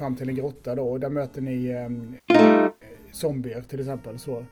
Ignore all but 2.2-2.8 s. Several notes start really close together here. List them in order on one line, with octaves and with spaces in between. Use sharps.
F4 D#4 A3 G3